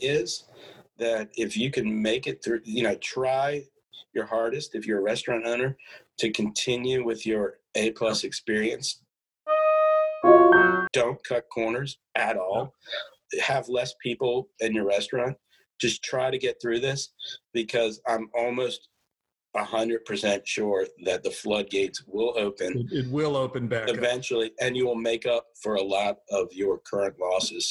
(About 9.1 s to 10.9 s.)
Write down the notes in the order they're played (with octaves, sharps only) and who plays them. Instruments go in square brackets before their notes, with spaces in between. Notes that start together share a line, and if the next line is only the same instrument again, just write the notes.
[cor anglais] D#5
[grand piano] F4 F#4 D#5 [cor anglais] C#5
[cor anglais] F#3 [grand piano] G6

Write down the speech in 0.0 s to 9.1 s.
is that if you can make it through, you know, try your hardest if you're a restaurant owner to continue with your A plus experience.